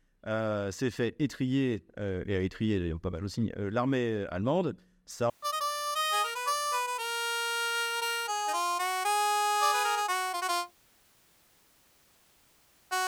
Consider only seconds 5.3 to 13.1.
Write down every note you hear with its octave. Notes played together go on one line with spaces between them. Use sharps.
D5
D#5
D5
D#5
G#4
A#4
B4
D5
B4
B4
A#4
A#4
G#4
D#4
F4
F#4
G#4
D5
B4
A#4
G#4
F#4
F4
F#4
F4
F#4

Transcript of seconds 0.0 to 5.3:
euh, s'est fait étrier, euh, et a étrié pas mal aussi, l'armée allemande, ça a